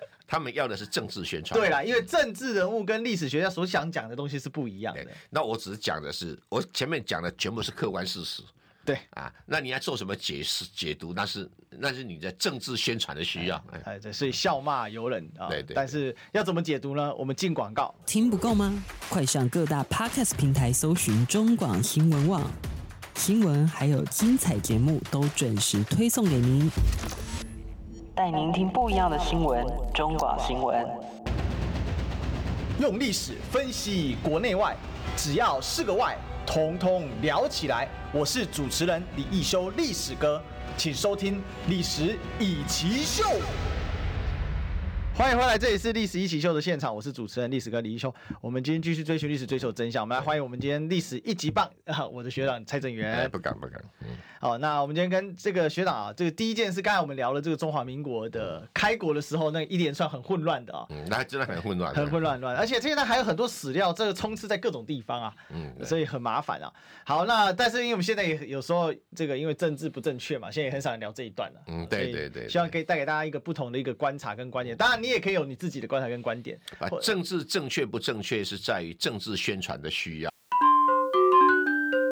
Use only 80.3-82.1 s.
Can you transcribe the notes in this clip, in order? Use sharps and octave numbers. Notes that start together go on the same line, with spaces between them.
B5
D4 C6
C5
F#4 D6
C6
D4
F#6
D4 G6
C5